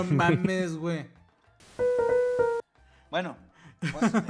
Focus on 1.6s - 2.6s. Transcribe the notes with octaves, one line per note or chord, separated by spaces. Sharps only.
B4
A#4
B4
A#4